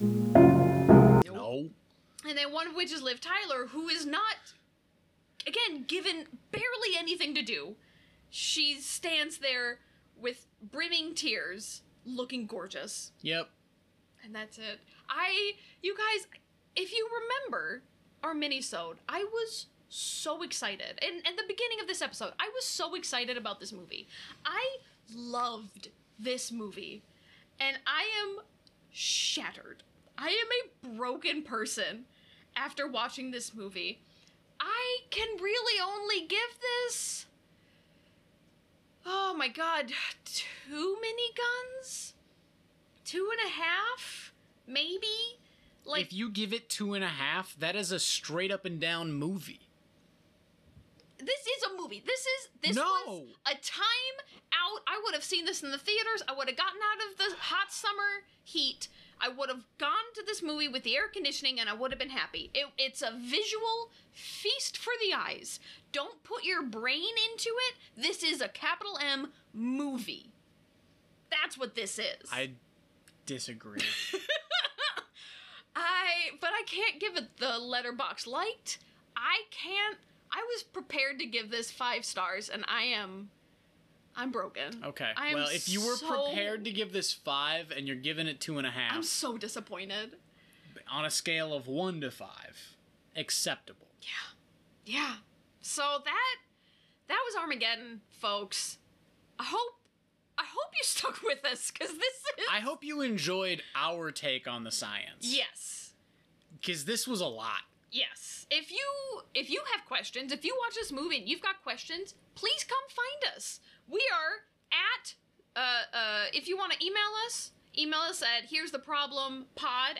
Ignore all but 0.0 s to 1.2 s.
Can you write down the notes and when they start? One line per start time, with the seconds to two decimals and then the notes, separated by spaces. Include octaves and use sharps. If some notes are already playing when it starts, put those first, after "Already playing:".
Already playing: A#2 G#3
0.35 F#2 C#3 F3 F4
0.89 C2 C3 F3 G#3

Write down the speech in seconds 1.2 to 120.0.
Nope. No. And then one of which is Liv Tyler, who is not, again, given barely anything to do. She stands there with brimming tears, looking gorgeous. Yep. And that's it. I, you guys, if you remember our mini-sode, I was so excited. And at the beginning of this episode, I was so excited about this movie. I loved this movie. And I am shattered. I am a broken person after watching this movie. I can really only give this. Oh my god, two miniguns? Two and a half? Maybe? Like, if you give it two and a half, that is a straight up and down movie. this is a movie. This is this No. was a time out. I would have seen this in the theaters. I would have gotten out of the hot summer heat. I would have gone to this movie with the air conditioning and I would have been happy. It, it's a visual feast for the eyes. Don't put your brain into it. This is a capital M movie. That's what this is. I disagree. I but I can't give it the letterbox liked. I can't I was prepared to give this 5 stars and I am I'm broken. Okay. I well, if you were so- prepared to give this five and you're giving it two and a half I'm so disappointed. on a scale of one to five, acceptable. Yeah. Yeah. So that that was Armageddon, folks. I hope I hope you stuck with us cuz this is I hope you enjoyed our take on the science. Yes. Because this was a lot. Yes. If you if you have questions, if you watch this movie and you've got questions, please come find us. We are at uh uh if you want to email us, email us at here's the problem pod